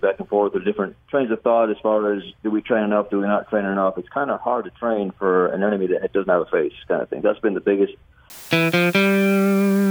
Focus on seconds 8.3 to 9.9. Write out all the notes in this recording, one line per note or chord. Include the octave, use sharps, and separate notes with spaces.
E3
F3
G3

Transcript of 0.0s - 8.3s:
back and forth, or different trains of thought as far as do we train enough, do we not train enough? It's kind of hard to train for an enemy that doesn't have a face, kind of thing. That's been the biggest